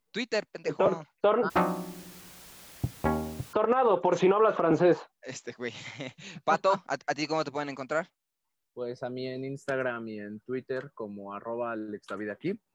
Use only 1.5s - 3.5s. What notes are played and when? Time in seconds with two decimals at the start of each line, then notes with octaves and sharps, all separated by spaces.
1.56 F3 F#3 C4 D4 D#4
3.04 D#2 C#4